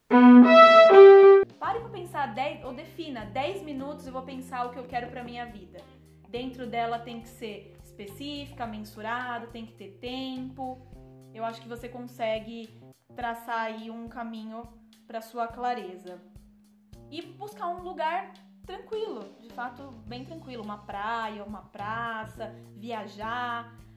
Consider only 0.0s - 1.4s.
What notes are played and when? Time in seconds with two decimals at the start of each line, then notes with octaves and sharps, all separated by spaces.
0.11 B3
0.45 E5
0.92 G4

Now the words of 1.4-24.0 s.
Pare para pensar 10 ou defina 10 minutos eu vou pensar o que eu quero para minha vida. Dentro dela tem que ser específica, mensurada, tem que ter tempo. Eu acho que você consegue traçar aí um caminho para sua clareza. E buscar um lugar tranquilo, de fato bem tranquilo, uma praia, uma praça, viajar.